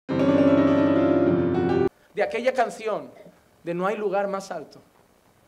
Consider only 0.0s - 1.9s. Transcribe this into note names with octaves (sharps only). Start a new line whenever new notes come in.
G1 G2 E3 C4
C#4
D4
C#4
E4
D#4
D4
D#4
E4
F4
G1 F2 C3 F3
F#4
G4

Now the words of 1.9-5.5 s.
de aquella canción de no hay lugar más alto